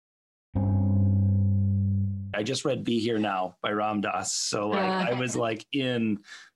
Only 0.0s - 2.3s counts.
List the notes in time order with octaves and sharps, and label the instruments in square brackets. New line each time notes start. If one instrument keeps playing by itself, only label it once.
[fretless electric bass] G2 C4 C#4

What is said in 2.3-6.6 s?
I just read Be Here Now by Ram Dass. So, like, Uh. I was like in